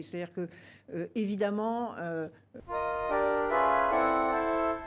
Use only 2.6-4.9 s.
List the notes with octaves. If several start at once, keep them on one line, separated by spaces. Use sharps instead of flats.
F4 A#4 D#5
D4 G4 A#4 D5
C#4 F4 G#4 B4 E5
C4 E4 A4 D5 F#5
E4 A4 C5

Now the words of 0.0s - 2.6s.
C'est-à-dire que, euh, évidemment, euh,